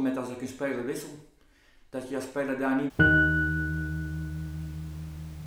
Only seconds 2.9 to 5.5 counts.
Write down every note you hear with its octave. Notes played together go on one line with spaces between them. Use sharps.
D#2 D#3 F#6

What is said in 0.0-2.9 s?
met als ik een speler wissel dat je als speler daar niet